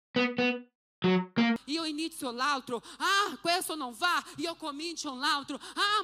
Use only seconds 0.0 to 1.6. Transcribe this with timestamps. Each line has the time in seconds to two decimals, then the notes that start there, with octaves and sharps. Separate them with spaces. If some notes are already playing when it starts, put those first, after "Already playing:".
0.16 B3
0.38 B3
1.04 F#3
1.38 A#3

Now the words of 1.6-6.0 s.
io inizio l'altro. Ah, questo non va, io comincio l'altro. Ah,